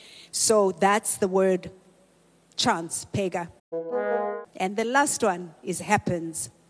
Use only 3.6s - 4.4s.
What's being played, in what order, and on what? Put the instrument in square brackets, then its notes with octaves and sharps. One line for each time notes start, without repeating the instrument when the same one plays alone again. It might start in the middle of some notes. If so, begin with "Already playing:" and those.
[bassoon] E3
[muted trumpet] G#3 [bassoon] B3
[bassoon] A#3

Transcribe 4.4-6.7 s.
And the last one is happens.